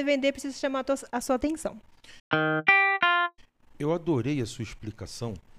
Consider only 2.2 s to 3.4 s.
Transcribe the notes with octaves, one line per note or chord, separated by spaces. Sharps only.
D#3
G4
F4